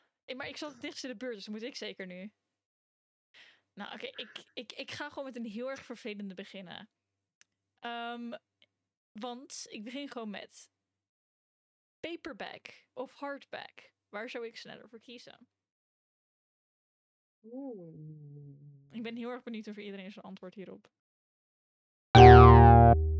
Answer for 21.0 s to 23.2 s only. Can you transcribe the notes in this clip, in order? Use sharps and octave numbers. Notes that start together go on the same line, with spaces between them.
D#2 A#2 G4 F#5